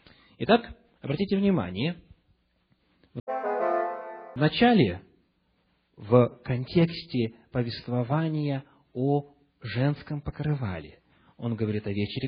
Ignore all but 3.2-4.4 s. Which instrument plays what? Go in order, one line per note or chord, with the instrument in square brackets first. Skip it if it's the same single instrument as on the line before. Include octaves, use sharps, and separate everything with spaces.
[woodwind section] A3 C4
G#3 B3
F3 A3